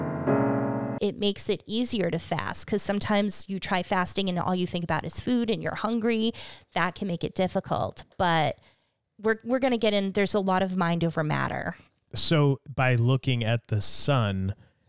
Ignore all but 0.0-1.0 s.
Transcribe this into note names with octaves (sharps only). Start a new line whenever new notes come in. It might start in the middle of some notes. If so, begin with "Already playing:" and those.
Already playing: F#1 F2 D#3 A#3
C2 A#2 G#3 C#4